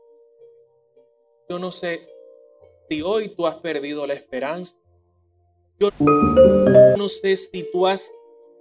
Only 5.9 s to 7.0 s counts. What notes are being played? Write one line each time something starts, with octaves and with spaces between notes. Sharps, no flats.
D3
A4
D#2
C5
G3
C3 D5
D#5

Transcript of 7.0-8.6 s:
no sé si tú has